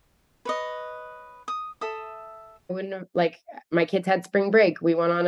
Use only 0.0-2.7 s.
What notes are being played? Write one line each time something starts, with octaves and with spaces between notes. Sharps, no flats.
B4 C#5 D#5
D#6
A4 E5 D#6